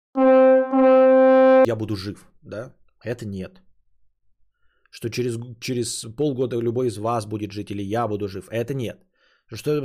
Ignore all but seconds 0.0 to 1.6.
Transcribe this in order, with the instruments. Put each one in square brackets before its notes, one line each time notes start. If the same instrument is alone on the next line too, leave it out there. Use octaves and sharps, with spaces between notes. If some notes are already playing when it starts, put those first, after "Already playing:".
[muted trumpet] C4
C4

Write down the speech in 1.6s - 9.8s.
я буду жив. Да? Это нет. Что через, через полгода любой из вас будет жить или я буду жив. Это нет. Что